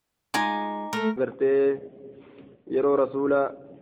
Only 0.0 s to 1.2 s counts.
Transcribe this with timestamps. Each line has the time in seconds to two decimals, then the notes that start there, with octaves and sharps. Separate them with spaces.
0.34 G#3 D#4 F4 G#5 D6
0.93 A3 A4 A#4